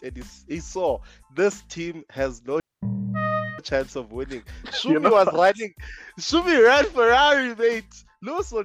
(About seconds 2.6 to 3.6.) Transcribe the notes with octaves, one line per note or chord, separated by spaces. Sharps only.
A#2 G3
D#5